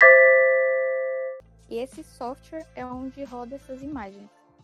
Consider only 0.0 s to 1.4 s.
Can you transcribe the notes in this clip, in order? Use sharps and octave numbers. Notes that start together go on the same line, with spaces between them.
C5 E5 D6 G#6 A6 B6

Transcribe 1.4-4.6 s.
e esse software é onde roda essas imagens.